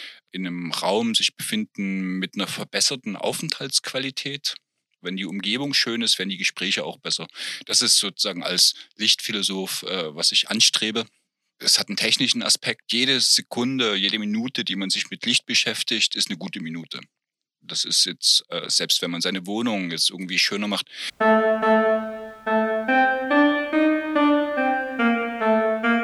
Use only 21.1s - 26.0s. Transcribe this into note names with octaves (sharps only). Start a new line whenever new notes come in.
A3
A3
A3
C4
D4
D#4
D4
C4
A#3
A3
A#3